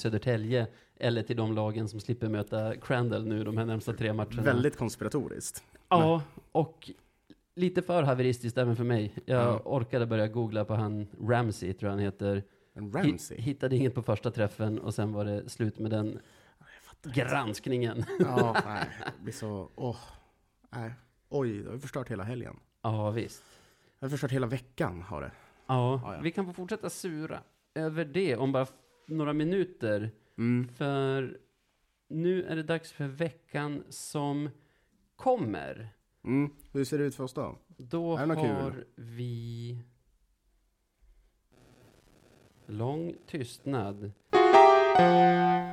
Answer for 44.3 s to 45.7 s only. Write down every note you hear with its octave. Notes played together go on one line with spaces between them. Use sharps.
F4 F#4 G#4
G4 G#4 E5 G5 A#5 D6
F3 F#5